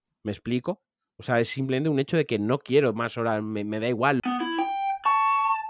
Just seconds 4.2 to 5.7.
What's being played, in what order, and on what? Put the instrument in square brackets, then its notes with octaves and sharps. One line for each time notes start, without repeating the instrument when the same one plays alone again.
[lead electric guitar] B3
E4
G5
[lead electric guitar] A5 [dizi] C#6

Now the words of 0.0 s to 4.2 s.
¿Me explico? O sea, es simplemente un hecho de que no quiero más horas, me, da igual